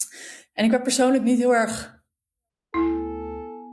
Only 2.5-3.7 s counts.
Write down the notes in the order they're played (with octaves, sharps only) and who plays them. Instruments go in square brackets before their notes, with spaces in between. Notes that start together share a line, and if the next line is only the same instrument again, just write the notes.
[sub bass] D2 [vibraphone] B3 G#5 [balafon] E4 [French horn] A4